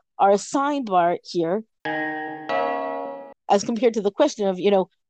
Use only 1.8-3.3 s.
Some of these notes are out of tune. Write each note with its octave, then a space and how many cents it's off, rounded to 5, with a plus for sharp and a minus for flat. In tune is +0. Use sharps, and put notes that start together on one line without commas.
D#3 -15 G#5 -5
A#3 +40 C#4 +0 E5 -30